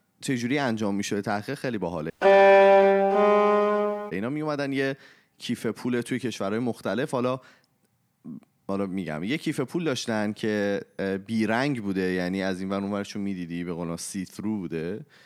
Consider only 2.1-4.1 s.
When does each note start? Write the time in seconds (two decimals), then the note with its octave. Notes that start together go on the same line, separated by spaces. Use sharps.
2.22 G3
3.13 G#3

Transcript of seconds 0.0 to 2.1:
چجوری انجام میشه تحقیق خیلی باحاله.